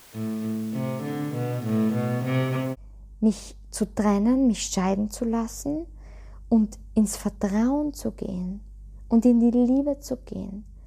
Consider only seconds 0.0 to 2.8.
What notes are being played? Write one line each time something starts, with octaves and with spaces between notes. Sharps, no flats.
A2
C3
D3
B2
A2
B2
C3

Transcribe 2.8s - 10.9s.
mich zu trennen, mich scheiden zu lassen und ins Vertrauen zu gehen und in die Liebe zu gehen,